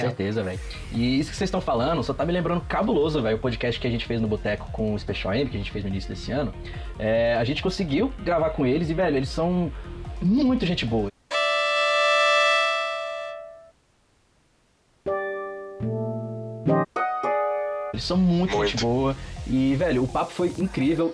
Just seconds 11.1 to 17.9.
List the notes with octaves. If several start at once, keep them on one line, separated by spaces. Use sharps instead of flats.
D5 E5
G4 D5
A#2 A3
D#3 F3 C#4 G4 C5 D#5
D#5 F#5
G#4 D5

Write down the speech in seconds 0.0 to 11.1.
certeza, velho. E isso que vocês estão falando só tá me lembrando cabuloso, velho. O podcast que a gente fez no Boteco com o Special M, que a gente fez no início desse ano. É, a gente conseguiu gravar com eles e, velho, eles são muito gente boa.